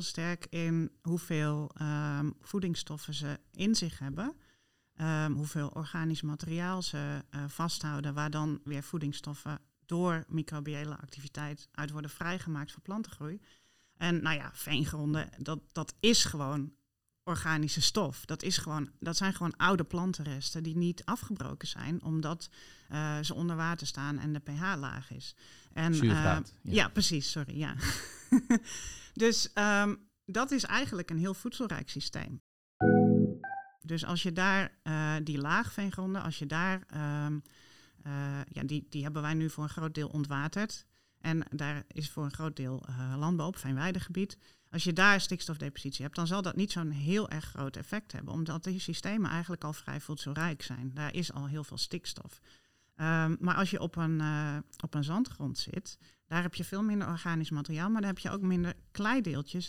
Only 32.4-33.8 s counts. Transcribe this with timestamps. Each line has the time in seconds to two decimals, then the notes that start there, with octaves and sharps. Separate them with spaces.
32.81 A2 E3 G#3 B3 F#5
33.44 G5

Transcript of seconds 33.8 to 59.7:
Dus als je daar uh, die laagveengronden, als je daar, um, ja, die, die hebben wij nu voor een groot deel ontwaterd. En daar is voor een groot deel uh, landbouw op, veenweidegebied. Als je daar stikstofdepositie hebt, dan zal dat niet zo'n heel erg groot effect hebben. Omdat die systemen eigenlijk al vrij voedselrijk zijn. Daar is al heel veel stikstof. Um, maar als je op een, uh, op een zandgrond zit, daar heb je veel minder organisch materiaal, maar daar heb je ook minder kleideeltjes.